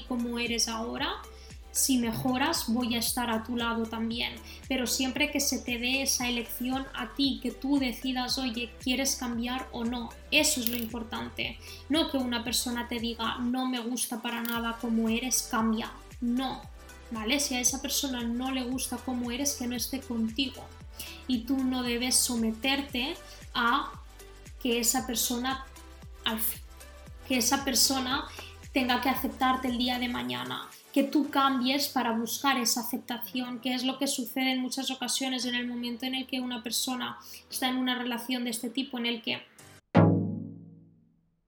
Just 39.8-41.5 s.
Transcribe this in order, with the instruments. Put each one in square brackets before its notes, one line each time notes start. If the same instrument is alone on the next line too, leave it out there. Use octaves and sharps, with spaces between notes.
[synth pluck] G#2 E3 F#3 G#3 A#3 C#4